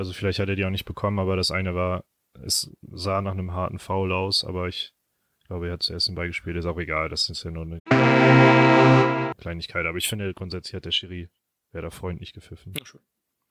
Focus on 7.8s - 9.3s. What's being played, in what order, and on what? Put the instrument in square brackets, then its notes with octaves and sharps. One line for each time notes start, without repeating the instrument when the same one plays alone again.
[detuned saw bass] C3 [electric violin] A#3 E4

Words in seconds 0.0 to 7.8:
Also vielleicht hat er die auch nicht bekommen, aber das eine war, es sah nach einem harten Foul aus, aber ich glaube, er hat zuerst den Ball gespielt, ist auch egal, das ist ja nur eine